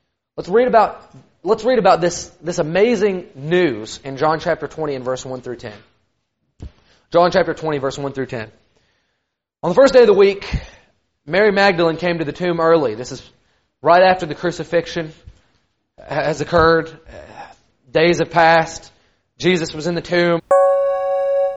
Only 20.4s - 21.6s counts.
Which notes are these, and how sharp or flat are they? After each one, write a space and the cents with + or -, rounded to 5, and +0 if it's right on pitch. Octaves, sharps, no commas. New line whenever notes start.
C#5 +0 F#5 +30